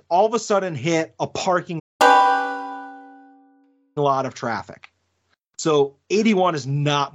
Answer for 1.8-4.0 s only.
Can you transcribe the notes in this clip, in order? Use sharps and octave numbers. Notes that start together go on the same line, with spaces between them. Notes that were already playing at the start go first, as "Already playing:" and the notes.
C#4 G4 B4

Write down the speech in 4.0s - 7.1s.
lot of traffic. So 81 is not